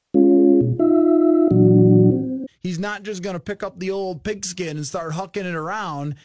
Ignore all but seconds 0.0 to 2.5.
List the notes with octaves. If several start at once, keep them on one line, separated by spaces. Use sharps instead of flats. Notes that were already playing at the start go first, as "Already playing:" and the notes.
G#3 C#4 F4
B2
D#4 F4 E5
A#2 E3 F#3 D4 F#4
C4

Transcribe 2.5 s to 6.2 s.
He's not just going to pick up the old pigskin and start hucking it around.